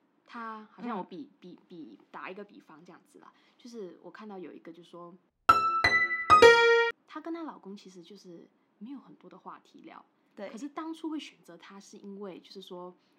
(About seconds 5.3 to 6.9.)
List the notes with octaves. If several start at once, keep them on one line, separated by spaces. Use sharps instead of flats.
E6
B6
D#6
A#4